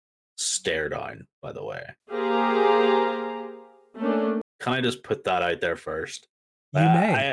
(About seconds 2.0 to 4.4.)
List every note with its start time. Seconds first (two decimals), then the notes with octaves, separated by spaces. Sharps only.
2.10 A#3 G4 G#4 C5 F5 A#5
3.98 A3 A#3 C#4 D4